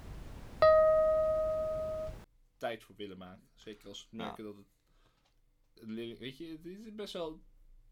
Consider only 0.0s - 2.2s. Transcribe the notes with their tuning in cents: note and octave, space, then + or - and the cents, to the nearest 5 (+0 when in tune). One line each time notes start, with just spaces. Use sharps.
D#5 +15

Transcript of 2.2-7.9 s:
tijd voor willen maken. Zeker als ze merken dat het een leerling... Weet je, het is best wel...